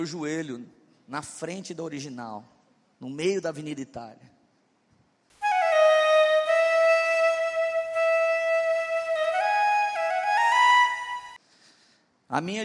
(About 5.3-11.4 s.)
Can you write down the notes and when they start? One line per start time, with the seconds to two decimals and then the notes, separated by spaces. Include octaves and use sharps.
5.42 G#5
5.52 F#5
5.62 E5
5.72 D#5
6.46 E5
7.94 E5
9.16 D#5
9.24 E5
9.33 F#5
9.41 G#5
9.96 E5
10.10 F#5
10.24 G#5
10.38 A#5
10.52 B5